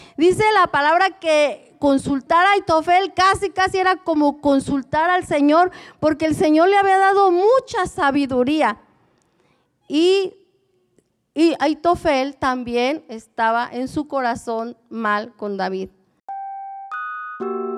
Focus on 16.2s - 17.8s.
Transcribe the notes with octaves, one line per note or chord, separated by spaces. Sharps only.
G5
D#6 F#6
A#3 F#4 G4 E6